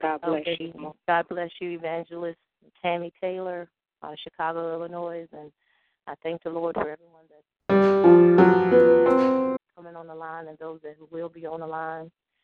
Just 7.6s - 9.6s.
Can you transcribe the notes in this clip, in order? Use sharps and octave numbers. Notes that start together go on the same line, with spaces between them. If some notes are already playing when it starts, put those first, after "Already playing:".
G3
F3
F#3
B3
C4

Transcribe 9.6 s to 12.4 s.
coming on the line and those that will be on the line.